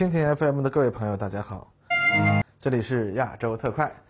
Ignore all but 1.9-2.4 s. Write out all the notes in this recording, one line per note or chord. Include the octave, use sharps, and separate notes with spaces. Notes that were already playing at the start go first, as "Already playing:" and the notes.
Already playing: F5
G#2 D#3 G#3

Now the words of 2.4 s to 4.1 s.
这里是亚洲特快，